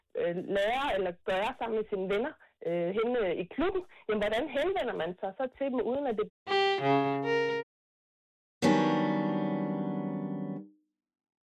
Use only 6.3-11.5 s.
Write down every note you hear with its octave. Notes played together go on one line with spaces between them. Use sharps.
G4
C#3
A#4
D#3 F#3 G3 B3 C#4 D4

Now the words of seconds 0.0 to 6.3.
øh, lære eller gøre sammen med sine venner øh, henne i klubben, jamen hvordan henvender man sig så til dem, uden at det